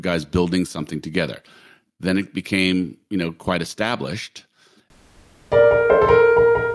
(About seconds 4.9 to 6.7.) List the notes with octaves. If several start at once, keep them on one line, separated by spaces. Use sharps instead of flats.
A#4 D5
A#4
A4 C5
A4
A#4
A#4
A#4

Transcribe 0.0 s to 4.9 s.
of guys building something together. Then it became, you know, quite established,